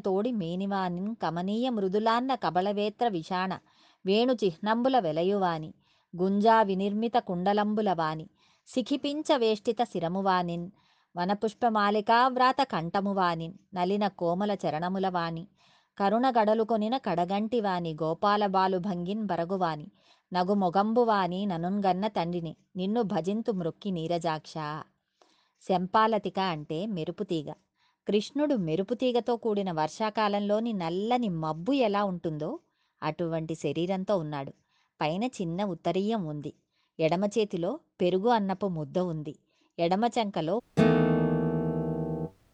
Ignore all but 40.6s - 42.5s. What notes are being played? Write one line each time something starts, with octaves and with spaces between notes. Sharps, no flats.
D#2 E3 A3 B3 D#4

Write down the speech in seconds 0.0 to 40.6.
తోడి మేనివానిన్ కమనీయ మృదులాన్న కబళవేత్ర విషాణ వేణు చిహ్నంబుల వెలయువాని గుంజా వినిర్మిత కుండలంబుల వాని సిఖిపించ వేష్టిత శిరమువానిన్ వనపుష్పమాలికా వ్రాత కంఠమువానిన్ నలిన కోమల చరణముల వాణి కరుణ గడలుకొనిన కడగంటివాని గోపాలబాలు గోపాల బాలు భంగిన్ బరగువాని నగు మొగంబువాని ననున్గన్న తండ్రిని నిన్ను భజింతు మృక్కి నీరజాక్ష. శంపాలతిక అంటే మెరుపుతీగ కృష్ణుడు మెరుపుతీగతో కూడిన వర్షాకాలంలోని నల్లని మబ్బు ఎలా ఉంటుందో అటువంటి శరీరంతో ఉన్నాడు. పైన చిన్న ఉత్తరీయం ఉంది. ఎడమ చేతిలో పెరుగు అన్నపు ముద్ద ఉంది. ఎడమ చెంకలో